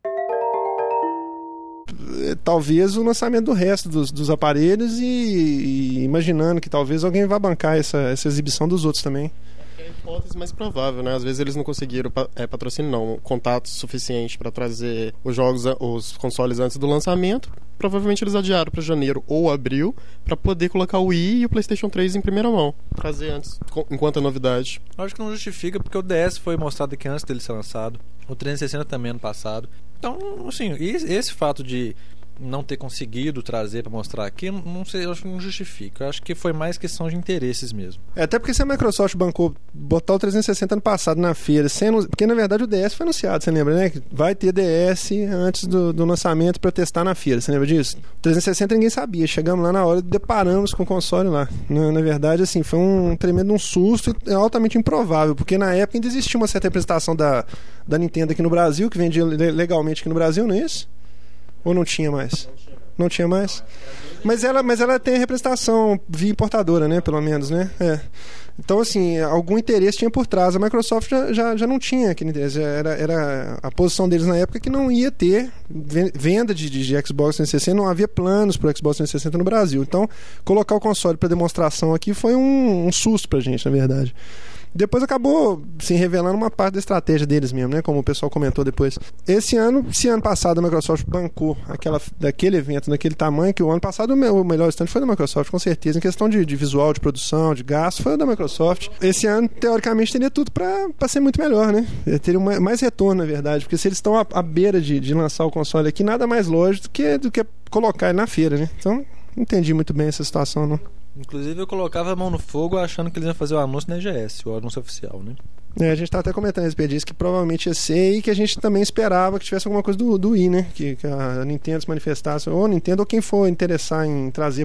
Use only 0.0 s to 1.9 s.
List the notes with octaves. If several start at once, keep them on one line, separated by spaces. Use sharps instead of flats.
G4 E5
F5
A#4 D5 A5
A#5
G4 A5
G5
A#4 D5 A5
A#5
E4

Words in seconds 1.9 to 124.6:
eh, talvez o lançamento do resto dos, dos aparelhos e, e imaginando que talvez alguém vá bancar essa, essa exibição dos outros também. A hipótese mais provável, né? Às vezes eles não conseguiram é, patrocínio, não, contato suficiente para trazer os jogos, a- os consoles antes do lançamento. Provavelmente eles adiaram para janeiro ou abril para poder colocar o Wii e o PlayStation 3 em primeira mão, trazer antes, enquanto é novidade. Acho que não justifica porque o DS foi mostrado aqui antes dele ser lançado. O 360 também ano passado. Então, assim, esse fato de não ter conseguido trazer pra mostrar aqui, não- sei, eu acho que não justifica. Eu acho que foi mais questão de interesses mesmo. É, até porque se a Microsoft bancou botar o 360 ano passado na feira, sendo, porque na verdade o DS foi anunciado, você lembra, né? Vai ter DS antes do, do lançamento para testar na feira, você lembra disso? O 360 ninguém sabia, chegamos lá na hora e deparamos com o console lá. Na, na verdade, assim, foi um tremendo um susto e é altamente improvável, porque na época ainda existia uma certa representação da, da Nintendo aqui no Brasil, que vendia le- legalmente aqui no Brasil, não é isso? Ou não tinha mais? Não tinha mais? Mas ela, mas ela tem representação via importadora, né? Pelo menos, né? É. Então, assim, algum interesse tinha por trás. A Microsoft já, já, já não tinha aquele interesse. Era, era a posição deles na época que não ia ter venda de, de, de Xbox 360, não havia planos para o Xbox 360 no Brasil. Então, colocar o console para demonstração aqui foi um, um susto pra gente, na verdade. Depois acabou se revelando uma parte da estratégia deles mesmo, né? Como o pessoal comentou depois. Esse ano, se ano passado a Microsoft bancou aquela, daquele evento daquele tamanho, que o ano passado o melhor stand foi da Microsoft, com certeza. Em questão de, de visual, de produção, de gasto, foi da Microsoft. Esse ano, teoricamente, teria tudo para ser muito melhor, né? Teria mais retorno, na verdade. Porque se eles estão à, à beira de, de lançar o console aqui, nada mais lógico do que, do que colocar ele na feira, né? Então, não entendi muito bem essa situação, não. Inclusive eu colocava a mão no fogo achando que eles iam fazer o anúncio na EGS, o anúncio oficial, né? É, a gente tá até comentando respeito disso, que provavelmente ia ser e que a gente também esperava que tivesse alguma coisa do, do Wii, né? Que, que a Nintendo se manifestasse, ou a Nintendo ou quem for interessar em trazer